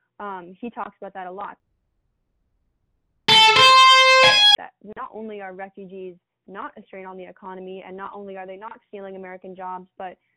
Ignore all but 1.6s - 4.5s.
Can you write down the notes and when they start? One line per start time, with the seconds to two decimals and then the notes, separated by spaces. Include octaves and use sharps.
3.29 A4
3.56 C5
4.25 G#5